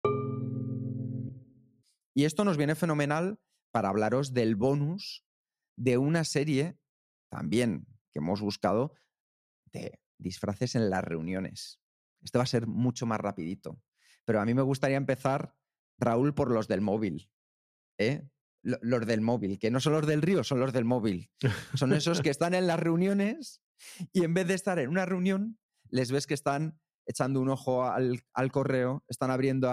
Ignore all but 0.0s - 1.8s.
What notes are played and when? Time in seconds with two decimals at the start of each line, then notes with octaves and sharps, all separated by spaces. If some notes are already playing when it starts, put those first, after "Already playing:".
0.05 A2 C3 G#4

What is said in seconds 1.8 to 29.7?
Y esto nos viene fenomenal para hablaros del bonus de una serie también que hemos buscado de disfraces en las reuniones. Esto va a ser mucho más rapidito. Pero a mí me gustaría empezar, Raúl, por los del móvil. ¿eh? Los del móvil, que no son los del río, son los del móvil. Son esos que están en las reuniones y en vez de estar en una reunión, les ves que están echando un ojo al, al correo, están abriendo